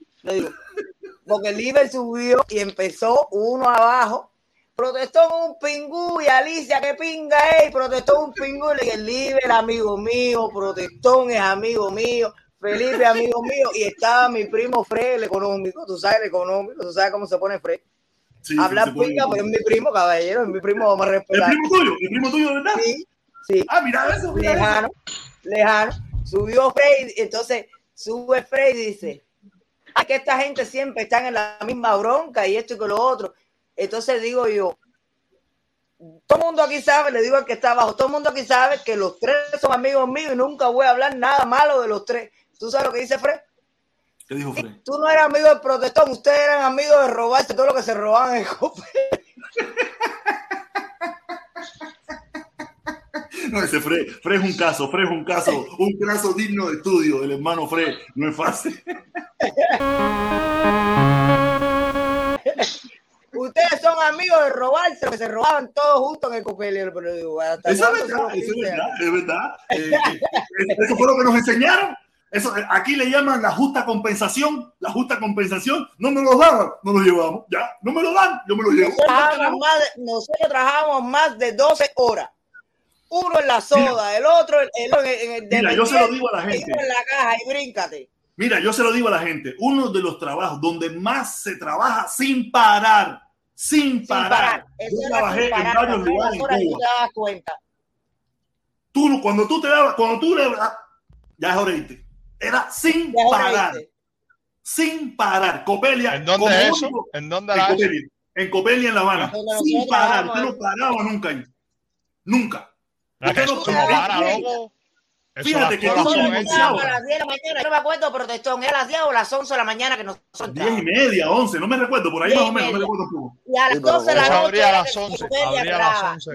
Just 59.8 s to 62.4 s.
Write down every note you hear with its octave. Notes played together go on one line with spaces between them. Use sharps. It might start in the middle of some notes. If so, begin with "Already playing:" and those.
Already playing: C#4
G#3
D#4
G#3
C#3
C#4
C#4
C#4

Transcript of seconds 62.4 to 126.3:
Ustedes son amigos de robarse, que se robaban todos juntos en el copé. Pero digo, ¿hasta Eso es verdad, eso es verdad, es verdad. Eh, eh, eso fue lo que nos enseñaron. Eso, eh, aquí le llaman la justa compensación, la justa compensación, no nos lo daban, no lo llevamos, ya, no me lo dan, yo me lo llevo. Nosotros trabajábamos, más de, nosotros trabajábamos más de 12 horas. Uno en la soda, el otro el, el- en el de Mira, yo se lo digo a la gente. en la caja y bríncate. Mira, yo se lo digo a la gente, uno de los trabajos donde más se trabaja sin parar, sin Sin parar. parar. Eso Yo trabajé sin parar, en varios lugares en Cuba. te das cuenta. Tú, cuando tú te dabas, cuando tú le ya es hora de irte. Era sin Ya parar, sin parar. Copelia. ¿En dónde como es eso? único- ¿En dónde En la? Copelia, en Copelia, en La Habana. Sin parar. Usted no paraba nunca ahí. Nunca. Usted eso no no paraba. Eso Fíjate que no a las 10 de la mañana, yo no me acuerdo, protestón, era a las 10 o las 11 de la mañana que y media, once, no me recuerdo, por ahí más o menos, no me recuerdo poco. Y a las Sí, pero 12 de la noche abría a las que 11, Copelia abría a las entraba. 11,